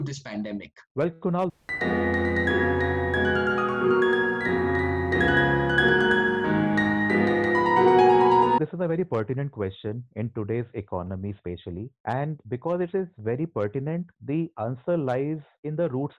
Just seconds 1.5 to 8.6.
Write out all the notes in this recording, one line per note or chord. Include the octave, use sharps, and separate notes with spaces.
B6
F2 F3 G#3 B3 A#6
A#6
B6
A#6
F2 C#3 F#3 B3 G#6
A#6
B2 G#3 B3 G#6
F#6
F6
F6
D#6
C#6
B2 F#3 A#3
F6
G#6
G#6
B6
F2 C#3 F#3 A#6
A#6
B6
C#2 C#3 F3 B3 A#6
G#6
F#6
G#6
F#6
G#2 F#3 A#3 G#6
F#6
F#6
G#6
G#2 D#3 G#3
A#6
G#2 F3 G#3 B3 B6
A#6
A#6
B5
A#5
B2 F#3 A#3 F#5
F#5
G#5
A#5
B5
A#5
B3 A#5